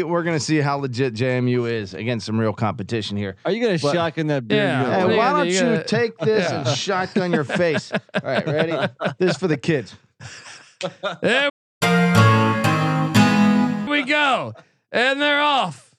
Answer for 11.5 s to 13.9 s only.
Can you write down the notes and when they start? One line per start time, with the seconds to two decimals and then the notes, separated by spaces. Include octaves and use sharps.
11.82 F3 A#4 F5
12.15 A2 C#4
12.64 D#3 C4
13.15 E3 G#3 B3